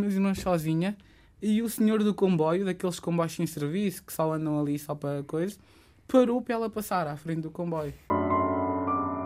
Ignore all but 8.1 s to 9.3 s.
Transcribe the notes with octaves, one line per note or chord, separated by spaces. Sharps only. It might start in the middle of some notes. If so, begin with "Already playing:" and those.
Already playing: F#2 F#3 A3 D4 B5 C6
C6
D6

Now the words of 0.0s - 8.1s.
meus irmãos sozinha e o senhor do comboio, daqueles comboios sem serviço que só andam ali só para coisa, parou para ela passar à frente do comboio.